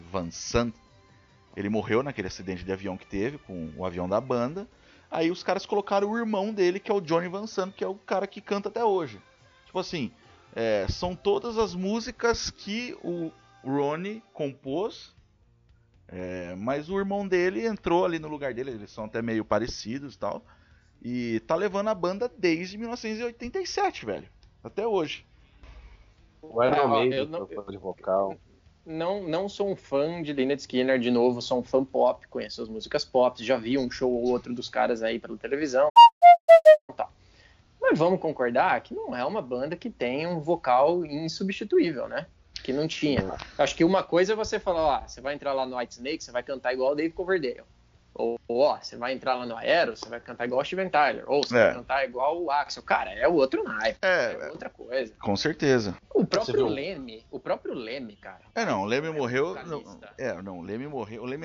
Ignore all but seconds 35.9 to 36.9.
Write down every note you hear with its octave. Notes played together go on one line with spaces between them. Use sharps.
A#5
F5
E5
D#5